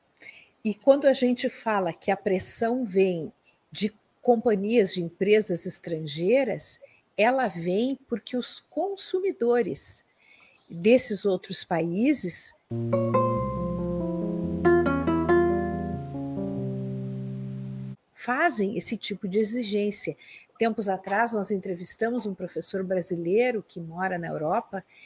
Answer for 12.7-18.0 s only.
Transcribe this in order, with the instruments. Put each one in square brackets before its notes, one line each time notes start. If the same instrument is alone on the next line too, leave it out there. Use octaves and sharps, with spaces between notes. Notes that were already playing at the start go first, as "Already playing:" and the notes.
[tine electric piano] A#2
[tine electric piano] A#2 [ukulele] C#5
[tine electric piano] G#3 [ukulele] C5
[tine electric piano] C2
F3
F3
E4
G#3
E2
[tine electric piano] E2 [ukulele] F4
[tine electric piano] E2 [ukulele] C#4
[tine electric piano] E2 [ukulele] E4
[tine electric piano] G3 [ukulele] F4
[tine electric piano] G3
E2
C#3
C#4
G3
C3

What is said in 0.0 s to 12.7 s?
E quando a gente fala que a pressão vem de companhias, de empresas estrangeiras, ela vem porque os consumidores desses outros países